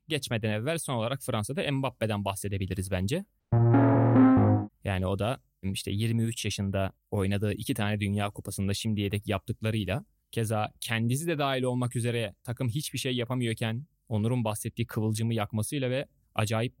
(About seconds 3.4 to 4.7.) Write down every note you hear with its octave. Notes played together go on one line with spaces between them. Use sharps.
A#2
C#4
A#2
C4
G#2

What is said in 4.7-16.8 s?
Yani o da işte 23 yaşında oynadığı iki tane Dünya Kupası'nda şimdiye dek yaptıklarıyla keza kendisi de dahil olmak üzere takım hiçbir şey yapamıyorken Onur'un bahsettiği kıvılcımı yakmasıyla ve acayip